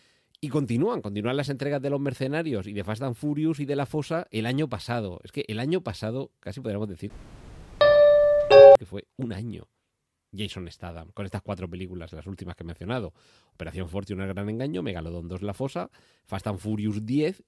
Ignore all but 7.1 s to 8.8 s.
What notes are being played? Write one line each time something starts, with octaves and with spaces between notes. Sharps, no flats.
D5
G#4 C#5 G5